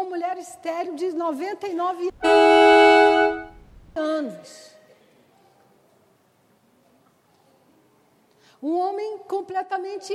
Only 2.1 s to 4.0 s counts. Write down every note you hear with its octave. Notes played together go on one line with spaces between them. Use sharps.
E4 G#4 F#5